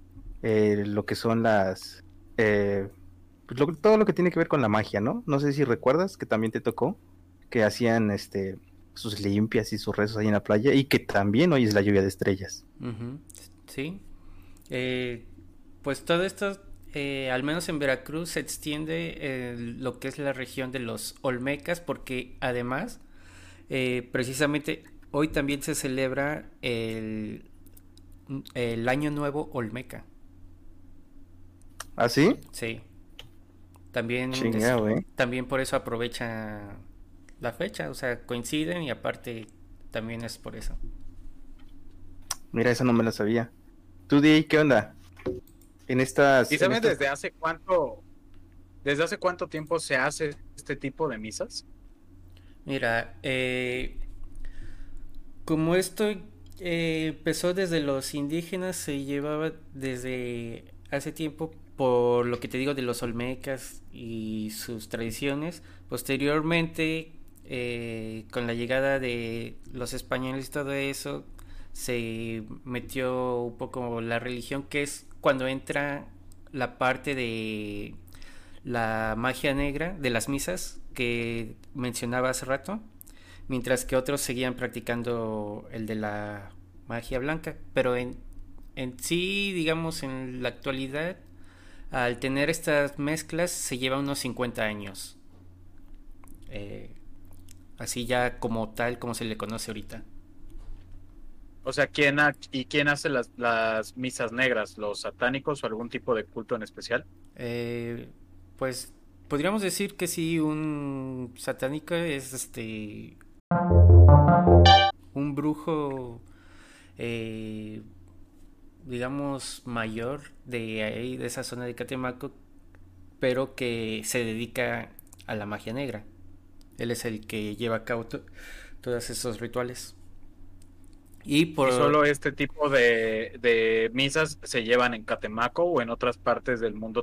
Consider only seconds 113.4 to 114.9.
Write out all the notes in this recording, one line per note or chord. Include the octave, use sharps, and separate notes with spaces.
F3
F2
F2
D3
F3
F2
D5 G5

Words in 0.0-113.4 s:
eh, lo que son las... eh, pues todo lo que tiene que ver con la magia, ¿no? No sé si recuerdas que también te tocó que hacían este sus limpias y sus rezos ahí en la playa y que también hoy es la lluvia de estrellas. Sí. Eh, pues todo esto, eh, al menos en Veracruz, se extiende eh, lo que es la región de los Olmecas, porque además, precisamente hoy también se celebra el, el Año Nuevo Olmeca. ¿Ah, sí? Sí. También, Chingado, es- ¿eh? también por eso aprovecha la fecha, o sea, coinciden y aparte también es por eso. Mira, esa no me la sabía. ¿Tú, Di, qué onda? en estas... ¿Y sabes desde hace cuánto, desde hace cuánto tiempo se hace este tipo de misas? Mira, eh, como esto eh, empezó desde los indígenas, se llevaba desde hace tiempo por lo que te digo de los olmecas y sus tradiciones. Posteriormente, eh, con la llegada de los españoles y todo eso, se metió un poco la religión, que es cuando entra la parte de la magia negra de las misas que mencionaba hace rato, mientras que otros seguían practicando el de la magia blanca, pero en, en sí, digamos, en la actualidad, al tener estas mezclas se lleva unos 50 años. Eh, así ya como tal, como se le conoce ahorita. O sea, ¿quién ¿y quién hace las, las, misas negras? ¿Los satánicos o algún tipo de culto en especial? Eh, pues podríamos decir que sí, un satánico es este